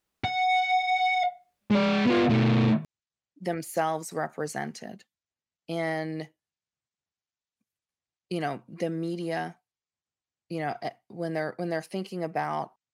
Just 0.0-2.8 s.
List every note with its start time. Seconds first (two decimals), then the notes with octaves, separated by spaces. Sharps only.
0.24 F#5
1.71 G#3 D5
2.06 B3 F4
2.29 B2 A3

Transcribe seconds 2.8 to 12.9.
themselves represented in you know the media you know eh, when they're when they're thinking about